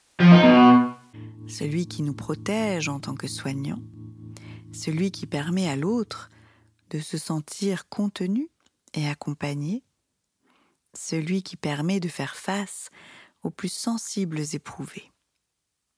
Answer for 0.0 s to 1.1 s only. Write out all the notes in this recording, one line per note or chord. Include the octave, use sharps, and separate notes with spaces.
F3
D#4
B2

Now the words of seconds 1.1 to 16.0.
celui qui nous protège en tant que soignants, celui qui permet à l'autre de se sentir contenu et accompagné, celui qui permet de faire face aux plus sensibles éprouvés.